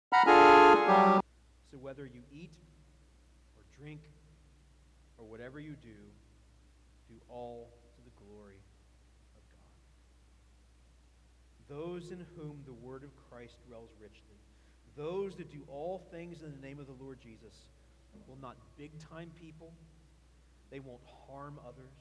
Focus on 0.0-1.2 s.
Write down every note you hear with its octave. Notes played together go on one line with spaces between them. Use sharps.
F#5 A#5 B5 F6
D4 F4 G#4 A4 G#5 F6
F#3 G3 G4